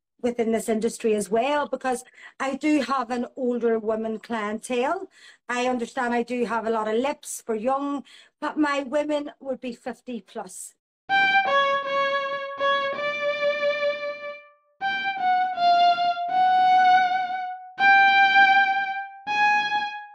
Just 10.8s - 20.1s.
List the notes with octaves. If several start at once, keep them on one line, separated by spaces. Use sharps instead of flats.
G5
C#5
C#5
C#5
D5
G5
F#5
F5
F#5
G5
G#5